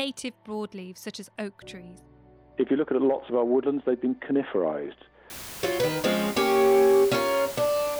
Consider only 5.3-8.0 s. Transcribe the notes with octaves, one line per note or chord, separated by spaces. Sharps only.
F#3 F4
D#3 B4
F3 G#3 C4 C#4
A#3 C#4 G4
C#4 F4 A#4
D4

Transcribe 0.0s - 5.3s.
native broadleaves, such as oak trees. If you look at lots of our woodlands, they've been coniferized.